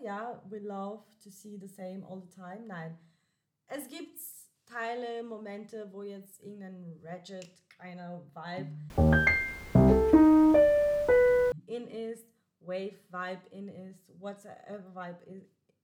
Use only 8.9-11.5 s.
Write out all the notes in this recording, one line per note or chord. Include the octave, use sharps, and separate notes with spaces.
D#2
G6
C7
C2
A4
D#4
D5
B4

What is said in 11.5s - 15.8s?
in ist, Wave Vibe in ist, whatsoever Vibe ist,